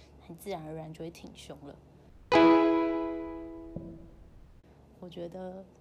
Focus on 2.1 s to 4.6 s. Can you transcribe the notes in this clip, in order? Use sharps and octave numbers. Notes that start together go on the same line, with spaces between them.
E4 G#4 B4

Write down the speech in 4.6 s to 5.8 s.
我觉得